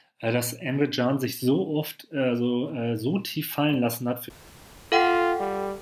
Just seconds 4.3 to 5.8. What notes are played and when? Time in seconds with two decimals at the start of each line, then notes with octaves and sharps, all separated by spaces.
4.92 F4 A4 F#5 G5
5.40 G3